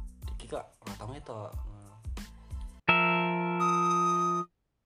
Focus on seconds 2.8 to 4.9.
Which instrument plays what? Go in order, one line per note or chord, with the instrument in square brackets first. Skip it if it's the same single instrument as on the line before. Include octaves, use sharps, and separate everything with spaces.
[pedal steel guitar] F3 A#4 E5
[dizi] D#6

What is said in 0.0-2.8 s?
Iki kok ngatonge tok. Nah,